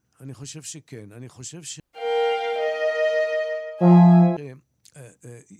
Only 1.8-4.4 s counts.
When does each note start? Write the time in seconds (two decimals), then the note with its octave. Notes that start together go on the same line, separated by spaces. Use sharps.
1.98 A#4 F5 G5
2.59 A#4 D#5
3.81 F3 E5 G#5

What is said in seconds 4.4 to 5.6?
אה, אה,